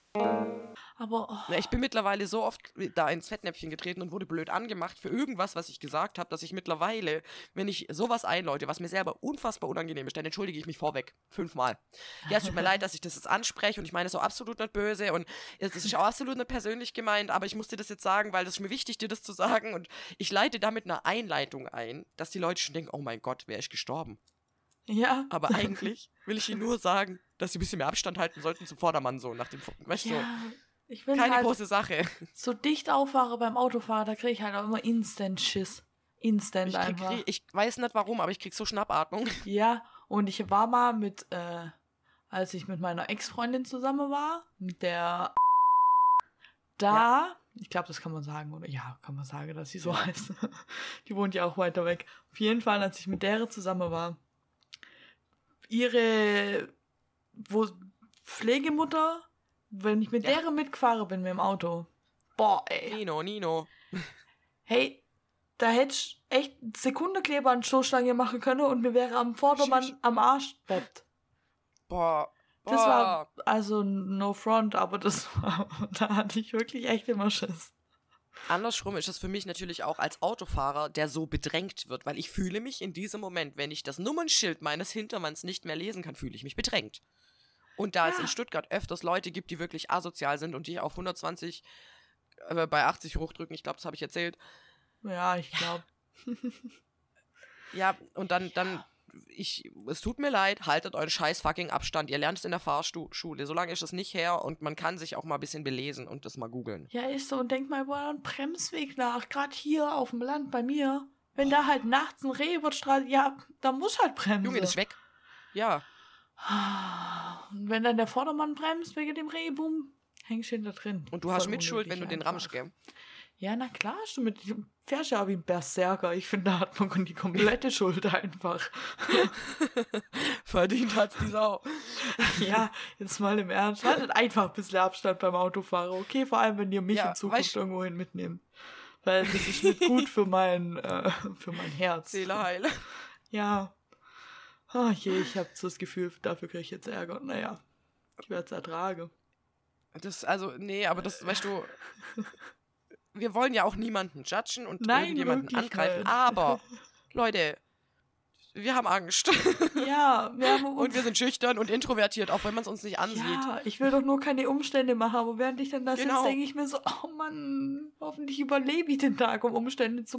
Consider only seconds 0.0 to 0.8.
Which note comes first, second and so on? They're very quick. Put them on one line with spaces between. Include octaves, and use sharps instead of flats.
G#3 A#3 A2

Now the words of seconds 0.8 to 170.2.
Aber oh. ich bin mittlerweile so oft da ins Fettnäpfchen getreten und wurde blöd angemacht für irgendwas, was ich gesagt habe, dass ich mittlerweile, wenn ich sowas einläute, was mir selber unfassbar unangenehm ist, dann entschuldige ich mich vorweg. Fünfmal. Ja, es tut mir leid, dass ich das jetzt anspreche und ich meine es auch absolut nicht böse und es ist auch absolut nicht persönlich gemeint, aber ich muss dir das jetzt sagen, weil das ist mir wichtig, dir das zu sagen und ich leite damit eine Einleitung ein, dass die Leute schon denken, oh mein Gott, wäre ich gestorben. Ja. Aber eigentlich will ich ihnen nur sagen, dass sie ein bisschen mehr Abstand halten sollten zum Vordermann so nach dem, weißt du? Ja. So. Ich bin Keine halt große Sache. So dicht auffahre beim Autofahren, da kriege ich halt auch immer Instant Schiss. Instant ich krieg, einfach. Ich weiß nicht warum, aber ich krieg so Schnappatmung. Ja, und ich war mal mit, äh, als ich mit meiner Ex-Freundin zusammen war, mit der da, ja. ich glaube, das kann man sagen, oder? Ja, kann man sagen, dass sie so ja. heißt. Die wohnt ja auch weiter weg. Auf jeden Fall, als ich mit der zusammen war, ihre wo Pflegemutter wenn ich mit ja. deren mitgefahren bin mit dem Auto. Boah, ey. Nino, Nino. Hey, da hätte ich echt Sekundekleber an Stoßstange machen können und mir wäre am Vordermann am Arsch bleibt. Boah. Boah. Das war also no front, aber das war, da hatte ich wirklich echt immer Schiss. Andersrum ist es für mich natürlich auch als Autofahrer, der so bedrängt wird, weil ich fühle mich in diesem Moment, wenn ich das Nummernschild meines Hintermanns nicht mehr lesen kann, fühle ich mich bedrängt. Und da ja. es in Stuttgart öfters Leute gibt, die wirklich asozial sind und die auf 120 äh, bei 80 hochdrücken, ich glaube, das habe ich erzählt. Ja, ich glaube. ja, und dann, dann, ich, es tut mir leid, haltet euren scheiß fucking Abstand. Ihr lernt es in der Fahrschule. Solange ist es nicht her und man kann sich auch mal ein bisschen belesen und das mal googeln. Ja, ist so. Und denk mal über einen Bremsweg nach. Gerade hier auf dem Land bei mir. Wenn da halt nachts ein Reh wird strahlt, ja, da muss halt bremsen. Junge, das ist weg. Ja. Und wenn dann der Vordermann bremst wegen dem Rehboom, hängst du hinter drin. Und du hast Mitschuld, wenn du den ramschst, gell? Ja, na klar, du mit fährst ja wie ein Berserker. Ich finde, da hat man die komplette Schuld einfach. Verdient hat's die Sau. ja, jetzt mal im Ernst. Haltet einfach ein bisschen Abstand beim Autofahren, okay? Vor allem, wenn ihr mich Ja, in Zukunft weißt du- irgendwohin mitnehmt. Weil das ist nicht gut für mein, äh, für mein Herz. Seele heil. Ja. Oh je, ich habe so das Gefühl, dafür kriege ich jetzt Ärger. Naja, ich werde es ertragen. Das, also, nee, aber das, weißt du, wir wollen ja auch niemanden judgen und Nein, irgendjemanden angreifen, aber, Leute, wir haben Angst. Ja, wir haben Und wir sind schüchtern und introvertiert, auch wenn man es uns nicht ansieht. Ja, ich will doch nur keine Umstände machen, aber während ich dann da Genau. sitze, denke ich mir so, oh Mann, hoffentlich überlebe ich den Tag, um Umstände zu